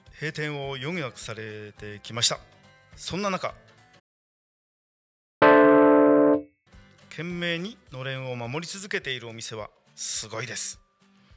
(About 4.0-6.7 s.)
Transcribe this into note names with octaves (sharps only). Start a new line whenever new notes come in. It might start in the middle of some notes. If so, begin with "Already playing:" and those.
D4 A4 C5 D5 E5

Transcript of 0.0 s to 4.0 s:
閉店を余儀なくされてきました。そんな中